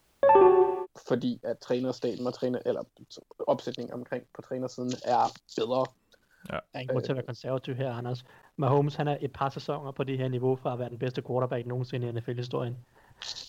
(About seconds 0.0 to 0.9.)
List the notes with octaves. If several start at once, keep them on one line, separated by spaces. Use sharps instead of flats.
C#5
A5
G4
F#4